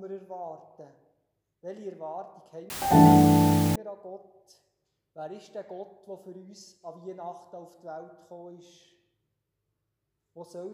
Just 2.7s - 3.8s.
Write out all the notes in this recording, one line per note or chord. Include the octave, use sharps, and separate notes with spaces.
G5
G2 E3 A3 D4 F#5 A5